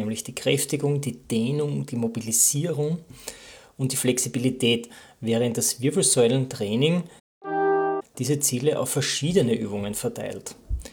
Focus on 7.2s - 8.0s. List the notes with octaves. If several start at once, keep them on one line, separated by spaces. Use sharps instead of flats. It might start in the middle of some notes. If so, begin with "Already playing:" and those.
E3 D#4 G4